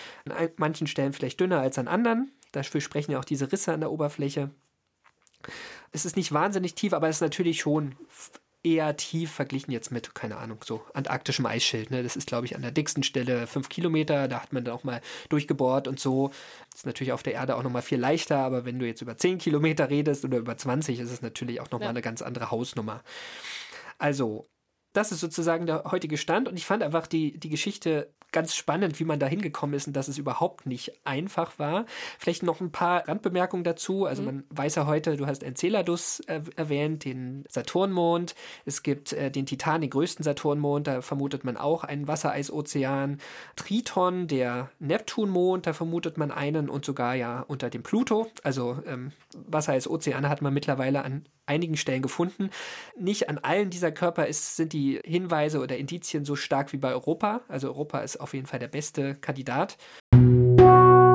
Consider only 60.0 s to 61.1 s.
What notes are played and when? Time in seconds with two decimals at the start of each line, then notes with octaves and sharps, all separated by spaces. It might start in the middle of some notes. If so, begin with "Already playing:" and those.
60.13 B2
60.58 F#4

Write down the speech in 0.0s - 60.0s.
An manchen Stellen vielleicht dünner als an anderen. Dafür sprechen ja auch diese Risse an der Oberfläche. Es ist nicht wahnsinnig tief, aber es ist natürlich schon eher tief verglichen jetzt mit, keine Ahnung, so antarktischem Eisschild. Ne? Das ist, glaube ich, an der dicksten Stelle fünf Kilometer. Da hat man dann auch mal durchgebohrt und so. Das ist natürlich auf der Erde auch nochmal viel leichter, aber wenn du jetzt über zehn Kilometer redest oder über 20, ist es natürlich auch nochmal ja. eine ganz andere Hausnummer. Also, das ist sozusagen der heutige Stand und ich fand einfach die, die Geschichte ganz spannend, wie man da hingekommen ist und dass es überhaupt nicht einfach war. Vielleicht noch ein paar Randbemerkungen dazu. Also mhm. man weiß ja heute, du hast Enceladus äh, erwähnt, den Saturnmond. Es gibt äh, den Titan, den größten Saturnmond, da vermutet man auch einen Wassereisozean. Triton, der Neptunmond, da vermutet man einen und sogar ja unter dem Pluto. Also ähm, Wassereisozeane hat man mittlerweile an einigen Stellen gefunden. Nicht an allen dieser Körper ist, sind die Hinweise oder Indizien so stark wie bei Europa. Also Europa ist auf jeden Fall der beste Kandidat.